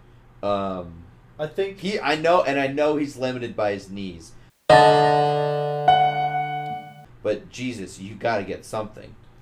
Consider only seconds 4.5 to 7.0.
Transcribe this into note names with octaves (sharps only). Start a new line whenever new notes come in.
D3 D#5 A5
F#5